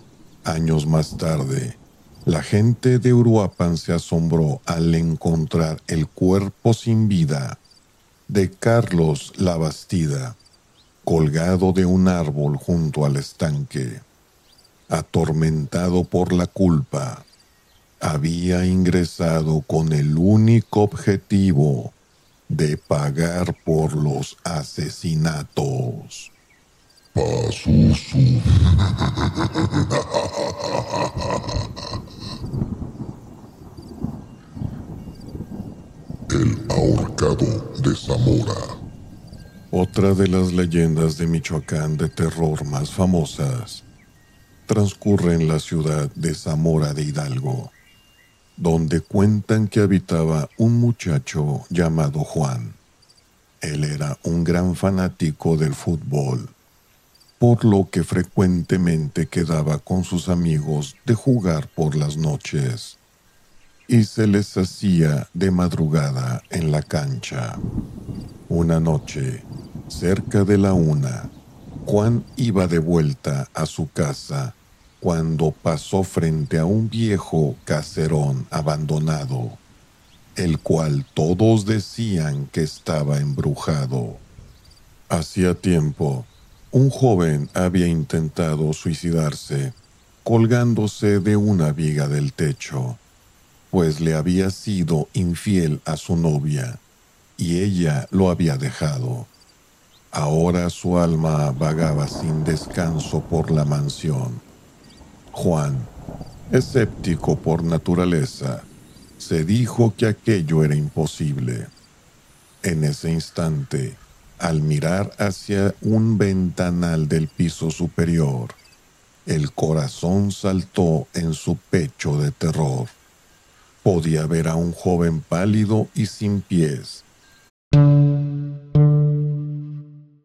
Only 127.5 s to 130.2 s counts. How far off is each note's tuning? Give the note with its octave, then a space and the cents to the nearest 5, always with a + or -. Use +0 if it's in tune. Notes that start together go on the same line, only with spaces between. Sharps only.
D3 -35
D3 +10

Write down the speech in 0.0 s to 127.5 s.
Años más tarde, la gente de Uruapan se asombró al encontrar el cuerpo sin vida de Carlos Labastida, colgado de un árbol junto al estanque atormentado por la culpa, había ingresado con el único objetivo de pagar por los asesinatos. El ahorcado de Zamora. Otra de las leyendas de Michoacán de terror más famosas transcurre en la ciudad de Zamora de Hidalgo, donde cuentan que habitaba un muchacho llamado Juan. Él era un gran fanático del fútbol, por lo que frecuentemente quedaba con sus amigos de jugar por las noches y se les hacía de madrugada en la cancha. Una noche, cerca de la una, Juan iba de vuelta a su casa cuando pasó frente a un viejo caserón abandonado, el cual todos decían que estaba embrujado. Hacía tiempo, un joven había intentado suicidarse colgándose de una viga del techo, pues le había sido infiel a su novia y ella lo había dejado. Ahora su alma vagaba sin descanso por la mansión Juan, escéptico por naturaleza, se dijo que aquello era imposible. En ese instante, al mirar hacia un ventanal del piso superior. El corazón saltó en su pecho de terror. Podía ver a un joven pálido y sin pies,